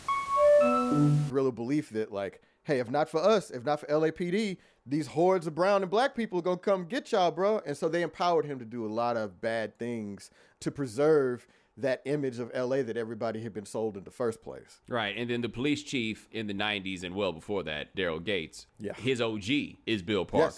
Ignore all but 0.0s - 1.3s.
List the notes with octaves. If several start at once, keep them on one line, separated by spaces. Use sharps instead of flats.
C#6
D5
B3 E6
D3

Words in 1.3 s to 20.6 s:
real belief that like, hey, if not for us, if not for LAPD, these hordes of brown and black people are gonna come get y'all, bro. And so they empowered him to do a lot of bad things to preserve that image of LA that everybody had been sold in the first place. Right. And then the police chief in the 90s and well before that, Daryl Gates, Yeah. his OG is Bill Parker.